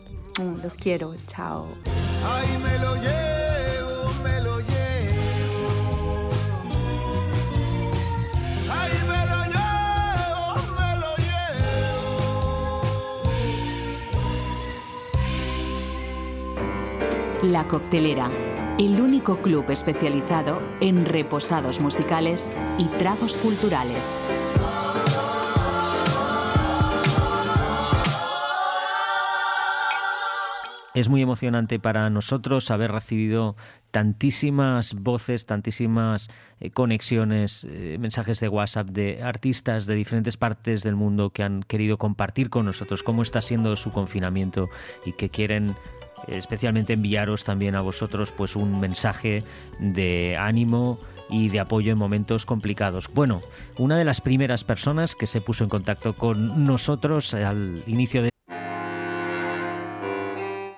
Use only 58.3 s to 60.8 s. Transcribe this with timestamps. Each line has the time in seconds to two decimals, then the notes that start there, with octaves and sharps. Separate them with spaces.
58.50 F2 G#2 F4
60.01 G2
60.36 G3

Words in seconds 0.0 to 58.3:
Mm, Los quiero, chao. La Coctelera, el único club especializado en reposados musicales y tragos culturales. Es muy emocionante para nosotros haber recibido tantísimas voces, tantísimas eh, conexiones, eh, mensajes de WhatsApp de artistas de diferentes partes del mundo que han querido compartir con nosotros cómo está siendo su confinamiento y que quieren especialmente enviaros también a vosotros pues un mensaje de ánimo y de apoyo en momentos complicados. Bueno, una de las primeras personas que se puso en contacto con nosotros al inicio de